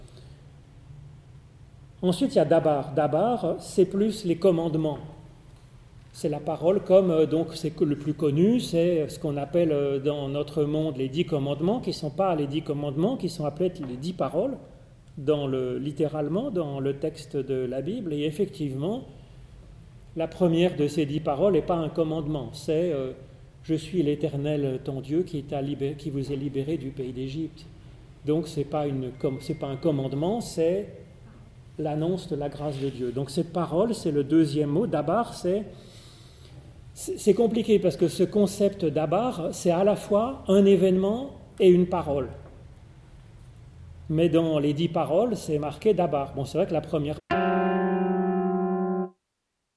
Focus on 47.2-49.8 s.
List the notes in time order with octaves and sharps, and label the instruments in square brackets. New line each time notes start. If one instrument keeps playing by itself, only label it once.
[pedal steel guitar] F#3 G3 F4